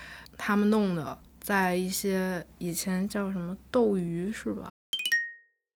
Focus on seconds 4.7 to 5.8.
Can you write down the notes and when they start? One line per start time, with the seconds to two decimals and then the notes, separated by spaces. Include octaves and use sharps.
4.93 G7
4.99 D#7
5.06 F#7
5.12 A#6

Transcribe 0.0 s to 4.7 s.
他们弄的，在一些以前叫什么斗鱼是吧？